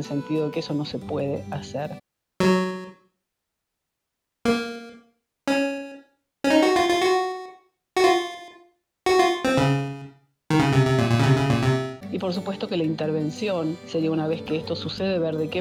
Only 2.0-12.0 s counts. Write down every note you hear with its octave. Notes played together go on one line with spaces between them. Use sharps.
F#3
A#3
C#4
C#4
D#4
F#4
F4
F4
F#4
F#4
F4
F#4
F4
C4
C#3
D#3
C#3
C3
C3
A#2
A#2
C#3
C3
C#3
A#2
C3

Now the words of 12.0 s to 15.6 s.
Y por supuesto que la intervención sería una vez que esto sucede ver de qué